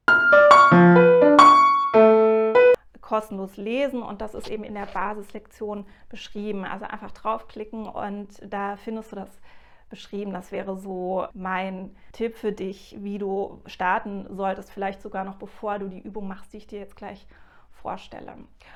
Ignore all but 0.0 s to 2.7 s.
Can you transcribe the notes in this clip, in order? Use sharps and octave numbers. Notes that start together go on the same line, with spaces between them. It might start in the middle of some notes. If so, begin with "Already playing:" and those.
F6
D5
C#6
F3
B4
D4
C#6
A3
B4